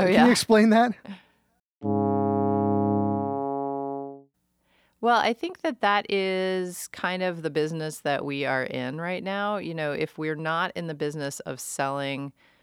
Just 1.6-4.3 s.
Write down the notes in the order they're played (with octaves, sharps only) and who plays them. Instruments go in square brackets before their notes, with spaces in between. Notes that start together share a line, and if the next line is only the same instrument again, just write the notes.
[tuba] G#2 [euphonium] C#3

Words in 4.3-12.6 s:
Well, I think that that is kind of the business that we are in right now. You know, if we're not in the business of selling,